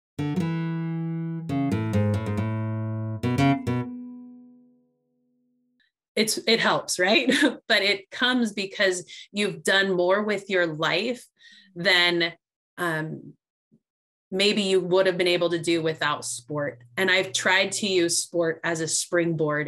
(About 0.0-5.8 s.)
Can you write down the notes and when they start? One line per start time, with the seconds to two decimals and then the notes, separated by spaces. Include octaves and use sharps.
0.19 D3
0.36 F#3
0.40 E3
1.49 C#3
1.72 A2
1.93 G#2
2.14 A2
2.26 G#2
2.37 A2
3.23 B2
3.38 C#3
3.67 B2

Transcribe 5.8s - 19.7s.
it's it helps right? But it comes because you've done more with your life than um, maybe you would have been able to do without sport. And i've tried to use sport as a springboard